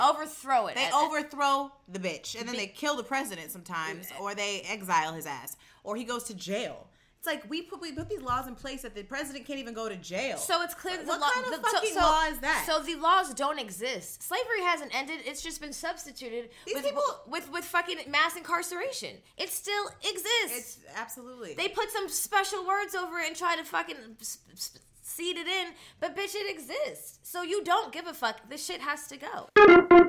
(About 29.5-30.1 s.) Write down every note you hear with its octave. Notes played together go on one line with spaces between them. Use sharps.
G#4
F4
F4